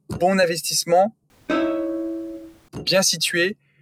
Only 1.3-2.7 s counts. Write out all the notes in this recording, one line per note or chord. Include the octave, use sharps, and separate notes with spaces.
D#4 E4 C#5 E5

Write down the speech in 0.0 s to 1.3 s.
bon investissement,